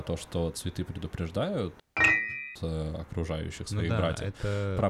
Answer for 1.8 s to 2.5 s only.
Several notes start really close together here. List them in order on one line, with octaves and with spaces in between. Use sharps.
D7 A#6 D#7 B6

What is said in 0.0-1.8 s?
то, что цветы предупреждают